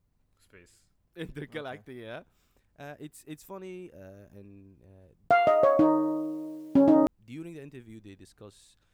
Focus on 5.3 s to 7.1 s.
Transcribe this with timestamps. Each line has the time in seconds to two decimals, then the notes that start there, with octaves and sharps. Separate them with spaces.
5.31 F5
5.47 D#5
5.63 C#5
5.79 D#4
6.75 C#4
6.88 D#4